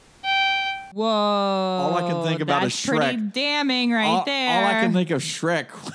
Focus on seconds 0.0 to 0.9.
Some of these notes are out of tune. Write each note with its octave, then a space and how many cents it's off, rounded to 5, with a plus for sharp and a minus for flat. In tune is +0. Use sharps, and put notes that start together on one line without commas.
G5 -10